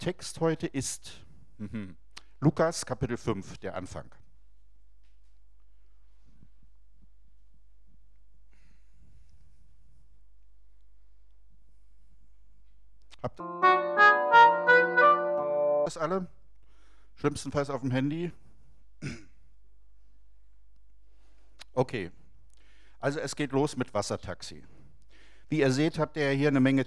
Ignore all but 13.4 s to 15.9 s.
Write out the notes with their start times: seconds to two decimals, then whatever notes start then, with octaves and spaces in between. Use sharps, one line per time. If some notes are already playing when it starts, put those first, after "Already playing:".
Already playing: F3
13.62 D4 F#4
13.98 B3 G#4
14.32 F3 A#4
14.67 F3 B4
14.97 B4
15.02 D4 D5
15.37 D3